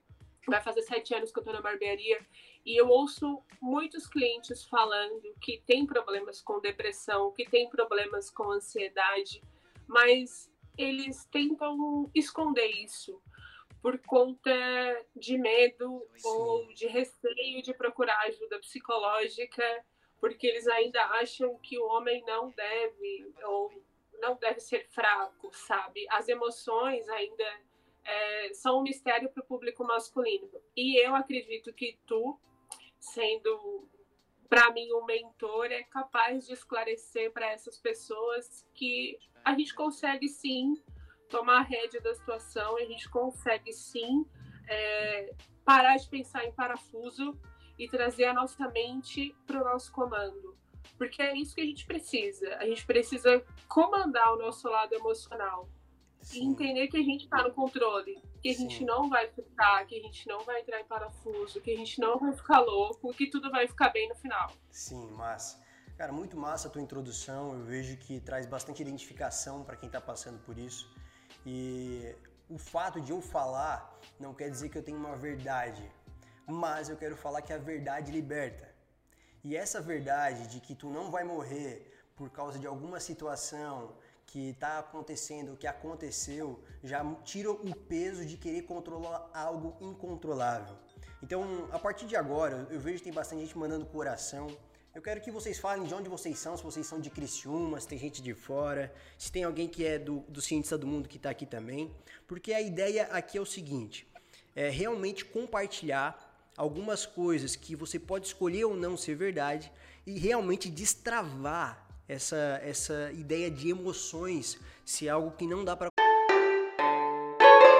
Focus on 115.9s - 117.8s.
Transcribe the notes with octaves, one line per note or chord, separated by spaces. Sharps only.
A4
G4
D3
A4 B4 C#5
C5 D5